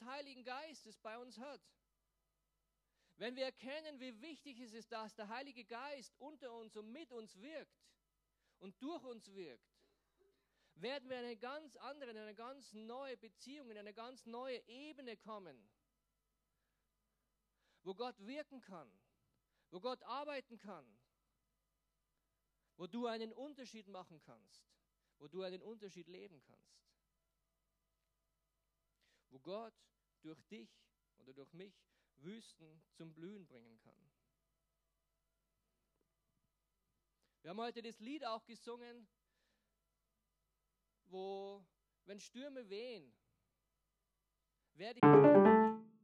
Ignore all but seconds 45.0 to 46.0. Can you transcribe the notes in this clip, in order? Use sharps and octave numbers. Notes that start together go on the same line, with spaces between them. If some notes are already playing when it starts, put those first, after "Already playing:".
D3
C#3
D4
G3
A3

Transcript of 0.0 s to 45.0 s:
Heiligen Geistes bei uns hat, wenn wir erkennen, wie wichtig es ist, dass der Heilige Geist unter uns und mit uns wirkt und durch uns wirkt, werden wir in eine ganz andere, in eine ganz neue Beziehung, in eine ganz neue Ebene kommen, wo Gott wirken kann, wo Gott arbeiten kann, wo du einen Unterschied machen kannst, wo du einen Unterschied leben kannst, wo Gott durch dich oder durch mich Wüsten zum Blühen bringen kann. Wir haben heute das Lied auch gesungen, wo, wenn Stürme wehen, werde